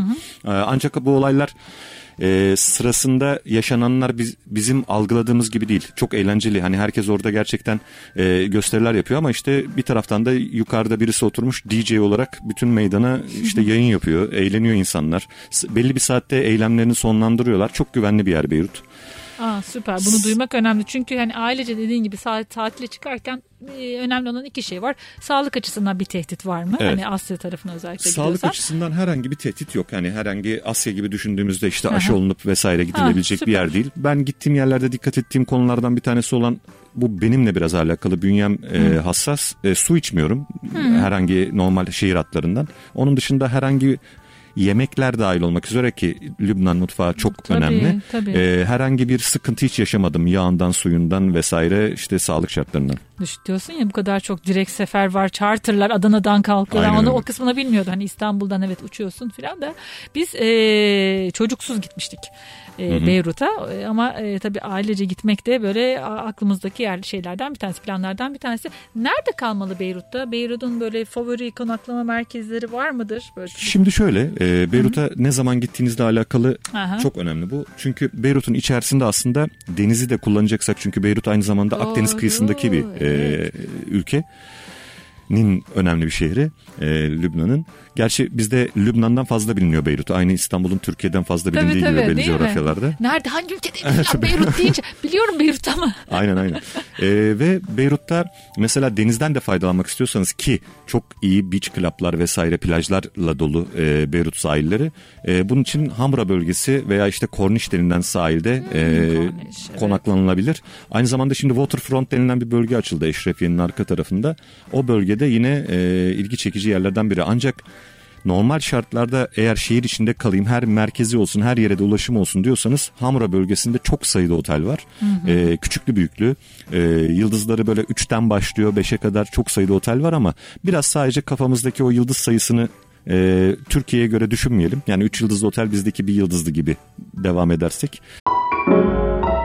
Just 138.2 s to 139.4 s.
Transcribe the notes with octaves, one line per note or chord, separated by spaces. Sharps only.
B5
C#6 D7
F#2 C#3 G#3
G#1
B1 E5 A#5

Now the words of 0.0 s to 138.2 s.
Hı hı. E, ancak bu olaylar e, sırasında yaşananlar biz, bizim algıladığımız gibi değil. Çok eğlenceli. Hani herkes orada gerçekten e, gösteriler yapıyor ama işte bir taraftan da yukarıda birisi oturmuş DJ olarak bütün meydana işte yayın yapıyor. Eğleniyor insanlar. Belli bir saatte eylemlerini sonlandırıyorlar. Çok güvenli bir yer Beyrut. Aa, süper bunu duymak önemli çünkü hani ailece dediğin gibi tatile çıkarken e, önemli olan iki şey var. Sağlık açısından bir tehdit var mı? Evet. Hani Asya tarafına özellikle Sağlık gidiyorsan. açısından herhangi bir tehdit yok. Hani herhangi Asya gibi düşündüğümüzde işte aşı olunup vesaire gidilebilecek ha, bir yer değil. Ben gittiğim yerlerde dikkat ettiğim konulardan bir tanesi olan bu benimle biraz alakalı. Bünyem e, hassas. E, su içmiyorum. Hı. Herhangi normal şehir hatlarından. Onun dışında herhangi yemekler dahil olmak üzere ki Lübnan mutfağı çok Tabii, önemli. tabii. Ee, herhangi bir sıkıntı hiç yaşamadım yağından, suyundan vesaire işte sağlık şartlarından. Diyorsun ya bu kadar çok direkt sefer var. Charterlar Adana'dan kalkıyor. Aynen Onu öyle. o kısmını bilmiyordum. Hani İstanbul'dan evet uçuyorsun filan da. Biz e, çocuksuz gitmiştik e, Beyrut'a. E, ama e, tabii ailece gitmek de böyle aklımızdaki yer şeylerden bir tanesi, planlardan bir tanesi. Nerede kalmalı Beyrut'ta? Beyrut'un böyle favori konaklama merkezleri var mıdır? Böyle Şimdi şöyle e, Beyrut'a ne zaman gittiğinizle alakalı Aha. çok önemli bu. Çünkü Beyrut'un içerisinde aslında denizi de kullanacaksak çünkü Beyrut aynı zamanda Akdeniz Doğru, kıyısındaki bir e, evet. ülke. Nin önemli bir şehri e, Lübnan'ın. Gerçi bizde Lübnan'dan fazla biliniyor Beyrut. Aynı İstanbul'un Türkiye'den fazla Tabii, bilindiği tabii, gibi belli değil mi? coğrafyalarda. Nerede hangi ülkede ya Beyrut deyince biliyorum Beyrut ama. Aynen aynen. Ee, ve Beyrut'ta mesela denizden de faydalanmak istiyorsanız ki çok iyi beach club'lar vesaire plajlarla dolu e, Beyrut sahilleri. E, bunun için Hamra bölgesi veya işte Korniş denilen sahilde e, Korniş, evet. konaklanılabilir. Aynı zamanda şimdi Waterfront denilen bir bölge açıldı Eşrefiye'nin arka tarafında. O bölgede yine e, ilgi çekici yerlerden biri. Ancak Normal şartlarda eğer şehir içinde kalayım her merkezi olsun her yere de ulaşım olsun diyorsanız Hamra bölgesinde çok sayıda otel var. Ee, küçüklü büyüklü Ee, yıldızları böyle 3'ten başlıyor 5'e kadar çok sayıda otel var ama biraz sadece kafamızdaki o yıldız sayısını e, Türkiye'ye göre düşünmeyelim. Yani 3 yıldızlı otel bizdeki bir yıldızlı gibi devam edersek